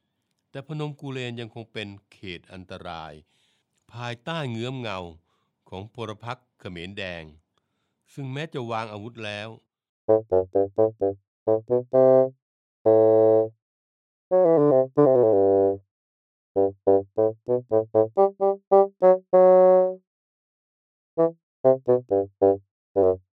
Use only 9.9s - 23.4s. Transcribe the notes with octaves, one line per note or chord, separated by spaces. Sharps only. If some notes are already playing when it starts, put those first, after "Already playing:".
A2
F#2
G2
A2
G2
A2
B2
C3
A2
F#3
E3
D3
C3
D3
C3
B2
A2
G2
G2
G2
A2
B2
A2
A2
G3
G3
G3
F#3
F#3
E3
C3
B2
G2
G2
G2
F#2